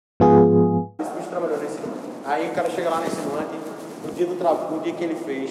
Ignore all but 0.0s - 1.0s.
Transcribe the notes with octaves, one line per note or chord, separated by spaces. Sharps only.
G#2 F3 B3 F4 G#4